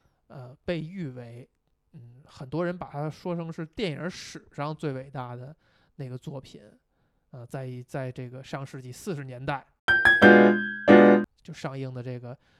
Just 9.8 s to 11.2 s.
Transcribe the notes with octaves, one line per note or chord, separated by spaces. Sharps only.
G6
G#6
B2 G#3 B3 D4 F4 G6
B2 G#3 B3 D4 F4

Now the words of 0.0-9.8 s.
呃，被誉为，嗯，很多人把它说成是电影史上最伟大的那个作品，呃，在在这个上世纪四十年代